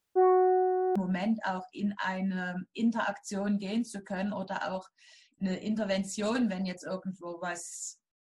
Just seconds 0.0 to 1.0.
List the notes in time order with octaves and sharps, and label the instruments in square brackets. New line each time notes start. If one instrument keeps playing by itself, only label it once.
[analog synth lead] F#4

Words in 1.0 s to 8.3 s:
Moment auch in eine Interaktion gehen zu können oder auch eine Intervention, wenn jetzt irgendwo was